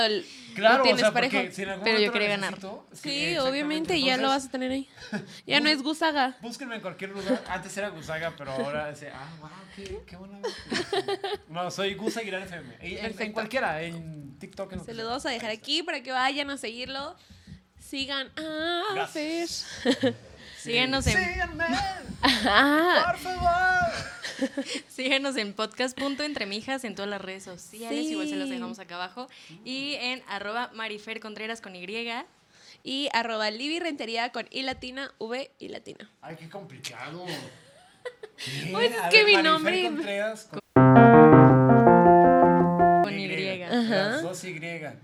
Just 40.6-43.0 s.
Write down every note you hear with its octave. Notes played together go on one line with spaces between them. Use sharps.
C3
A#3
D#3
C3
C3
A#3
F3
F4
C4
F3
F3
F4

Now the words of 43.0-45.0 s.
Con Y. Y. Las dos Y.